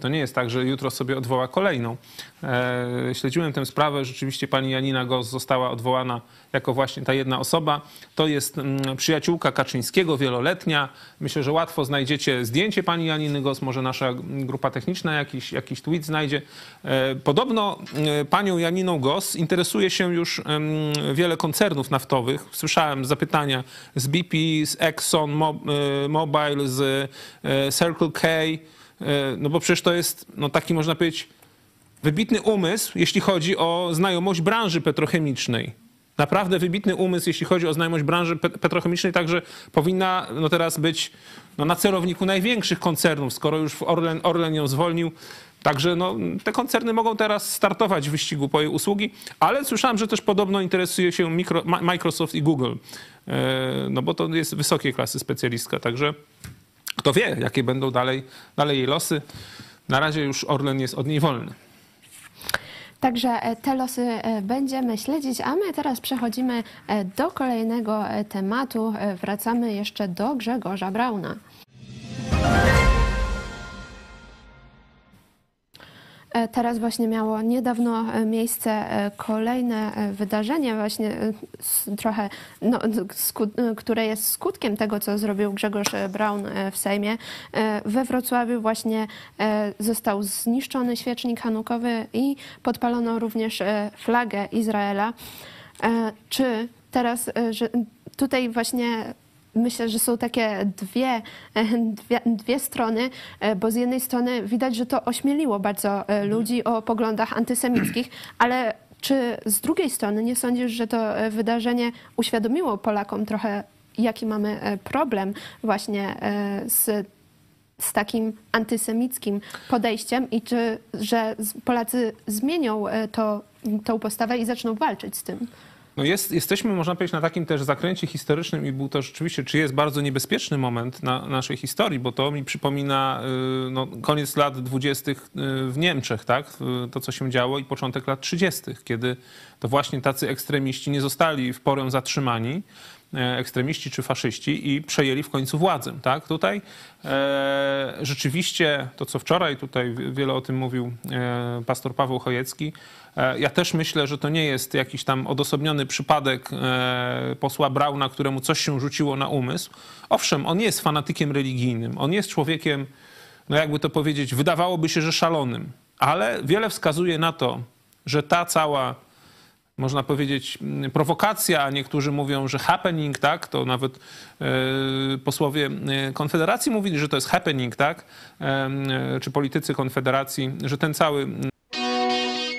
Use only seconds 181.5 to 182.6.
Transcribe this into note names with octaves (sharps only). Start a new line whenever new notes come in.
B3 D#4 F#4 B4
D#4
D#4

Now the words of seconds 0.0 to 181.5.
To nie jest tak, że jutro sobie odwoła kolejną. E, śledziłem tę sprawę. Rzeczywiście pani Janina Gos została odwołana jako właśnie ta jedna osoba. To jest mm, przyjaciółka Kaczyńskiego, wieloletnia. Myślę, że łatwo znajdziecie zdjęcie pani Janiny Gos. Może nasza grupa techniczna jakiś, jakiś tweet znajdzie. E, podobno e, panią Janiną Gos interesuje się już wiele koncernów naftowych. Słyszałem zapytania z BP, z Exxon e, Mobil, z Circle K, no bo przecież to jest no taki można powiedzieć wybitny umysł, jeśli chodzi o znajomość branży petrochemicznej. Naprawdę wybitny umysł, jeśli chodzi o znajomość branży petrochemicznej, także powinna no teraz być no, na celowniku największych koncernów, skoro już Orlen, Orlen ją zwolnił. Także no, te koncerny mogą teraz startować w wyścigu po jej usługi, ale słyszałem, że też podobno interesuje się mikro, Microsoft i Google, e, no bo to jest wysokiej klasy specjalistka, także kto wie, jakie będą dalej, dalej jej losy. Na razie już Orlen jest od niej wolny. Także e, te losy e, będziemy śledzić, a my teraz przechodzimy do kolejnego tematu. Wracamy jeszcze do Grzegorza Brauna. Teraz właśnie miało niedawno e, miejsce e, kolejne wydarzenie, właśnie trochę, no, które jest skutkiem tego, co zrobił Grzegorz Braun w Sejmie. We Wrocławiu właśnie został zniszczony świecznik hanukowy i podpalono również flagę Izraela. Czy teraz, że tutaj właśnie myślę, że są takie dwie, dwie, dwie, strony, e, bo z jednej strony widać, że to ośmieliło bardzo e, ludzi o poglądach antysemickich, ale czy z drugiej strony nie sądzisz, że to e, wydarzenie uświadomiło Polakom trochę, jaki mamy problem właśnie z, z takim antysemickim podejściem i czy, że Polacy zmienią to, tą postawę i zaczną walczyć z tym? No jest, jesteśmy, można powiedzieć, na takim też zakręcie historycznym i był to rzeczywiście, czy jest bardzo niebezpieczny moment na naszej historii, bo to mi przypomina y, no, koniec lat dwudziestych y, w Niemczech, tak? To, co się działo i początek lat trzydziestych, kiedy to właśnie tacy ekstremiści nie zostali w porę zatrzymani, ekstremiści czy faszyści i przejęli w końcu władzę. Tak? Tutaj e, rzeczywiście to, co wczoraj tutaj wiele o tym mówił e, pastor Paweł Chojecki, E, ja też myślę, że to nie jest jakiś tam odosobniony przypadek e, posła Brauna, któremu coś się rzuciło na umysł. Owszem, on jest fanatykiem religijnym, on jest człowiekiem, no jakby to powiedzieć, wydawałoby się, że szalonym, ale wiele wskazuje na to, że ta cała można powiedzieć, mm, prowokacja, a niektórzy mówią, że happening, tak? To nawet e, posłowie e, Konfederacji mówili, że to jest happening, tak? E, czy politycy Konfederacji, że ten cały,